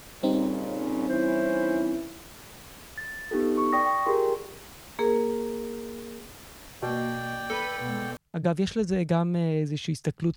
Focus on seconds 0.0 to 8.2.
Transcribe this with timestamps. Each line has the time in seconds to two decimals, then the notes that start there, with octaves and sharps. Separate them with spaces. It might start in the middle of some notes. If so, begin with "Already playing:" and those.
0.23 A#2 C#3 G3 C4 C#4 D#4
1.10 E3 C#4 E4 C5
2.98 A6
3.31 B3 D#4 F4 G4 A4
3.57 C#6
3.73 D5 G5 C#6 D#6 A#6
3.86 G5
4.06 F4 G4 G#4 A#4 G5 C6
4.99 A#3 G#4 A#4
6.83 B2 A#3 D5 G5
7.50 A4 B4
7.82 B2 G#3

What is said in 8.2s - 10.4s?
אגב, יש לזה גם אה, איזושהי הסתכלות